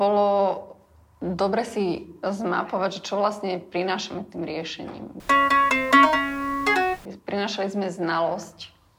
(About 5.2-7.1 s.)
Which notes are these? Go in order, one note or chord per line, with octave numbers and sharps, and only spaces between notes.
C#4
C#4
C4
C#4
D#4
C#4
G#4
F#4